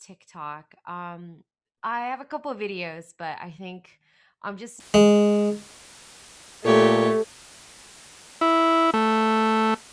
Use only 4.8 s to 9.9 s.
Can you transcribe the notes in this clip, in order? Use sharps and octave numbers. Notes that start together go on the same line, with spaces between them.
G#3
A#2 A3 G4 A4 C#5
E4
A3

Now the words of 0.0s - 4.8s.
tiktok. Um i have a couple of videos but i think I'm just